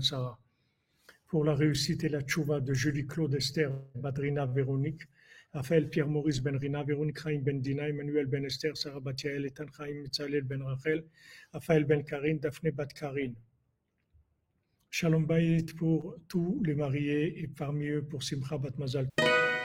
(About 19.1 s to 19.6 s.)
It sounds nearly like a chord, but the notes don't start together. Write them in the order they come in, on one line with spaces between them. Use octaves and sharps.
D#5 B4 F#5